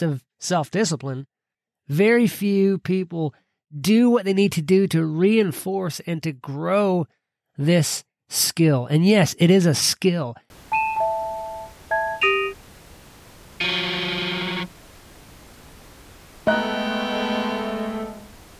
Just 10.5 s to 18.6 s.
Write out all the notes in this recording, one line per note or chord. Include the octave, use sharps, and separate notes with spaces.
A5 D#7 E7
E5 A5
E5 A5 G#6
G4 D#6 A#6 D7 D#7 F7
F3 F#3
G#3 A3 B3 D#5 G5 A#5 F#6